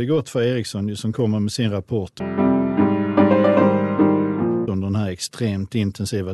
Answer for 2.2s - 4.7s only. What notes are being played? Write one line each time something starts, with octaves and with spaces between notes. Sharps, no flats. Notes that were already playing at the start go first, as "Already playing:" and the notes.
Already playing: F2 C3 G3
F2 C3 G3
G#2 G3
G#2 G3 D5
C5
D5
G#2 D#3 G3 C5
G#2 D#3 G3
A#2 F3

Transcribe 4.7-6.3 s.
under den här extremt intensiva